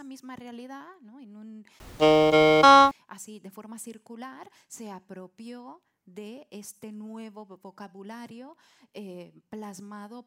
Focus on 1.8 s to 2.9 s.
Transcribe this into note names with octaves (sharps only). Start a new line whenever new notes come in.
D#3
D#3
C#4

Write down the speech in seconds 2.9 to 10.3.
así de forma circular, se apropió de este nuevo vocabulario eh, plasmado